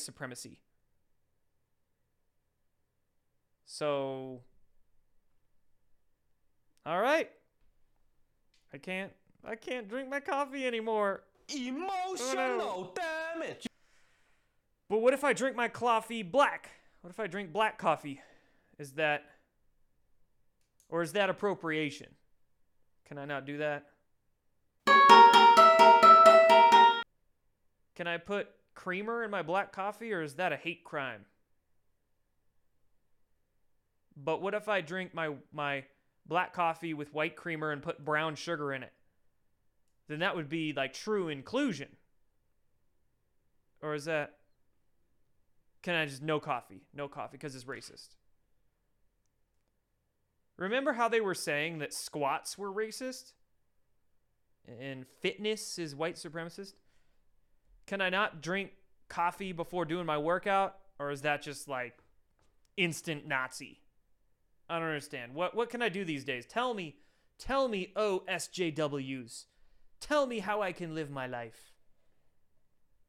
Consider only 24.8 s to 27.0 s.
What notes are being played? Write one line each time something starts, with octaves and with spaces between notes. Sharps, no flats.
C#5
A#4
A#4
E5
A#4
E5
E5
A#4
A#4